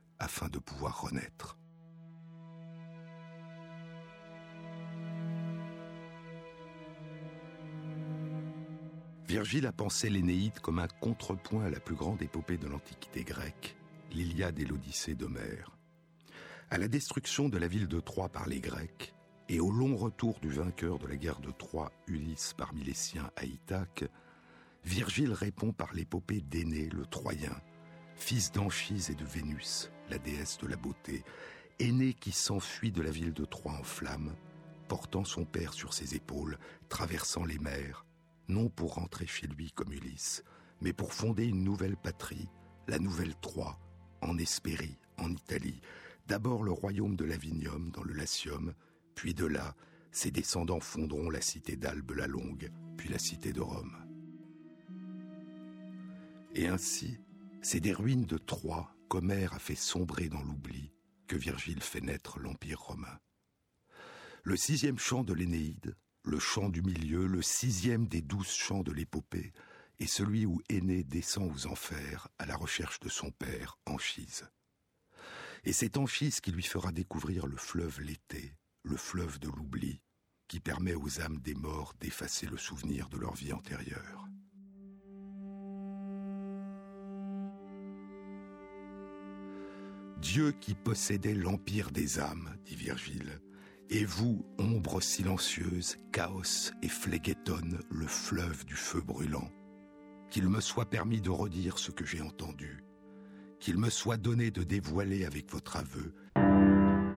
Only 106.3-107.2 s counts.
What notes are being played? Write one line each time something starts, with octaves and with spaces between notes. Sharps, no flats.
E2 G2 D4